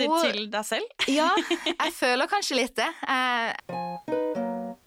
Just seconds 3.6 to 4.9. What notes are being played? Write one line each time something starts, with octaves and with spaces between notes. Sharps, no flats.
F3 G#5
D#4 B4
F#3 A#3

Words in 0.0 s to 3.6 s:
tror- til deg selv. Ja, jeg føler kanskje litt det. Jeg